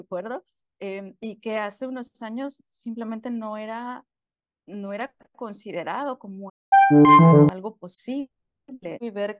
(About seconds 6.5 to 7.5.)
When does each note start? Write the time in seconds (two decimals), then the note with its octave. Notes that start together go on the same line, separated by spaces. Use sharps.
6.72 G5
6.90 D3
7.05 C6
7.19 E3
7.33 D3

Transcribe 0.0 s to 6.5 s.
acuerdo? Em, y que hace unos años simplemente no era, no era considerado como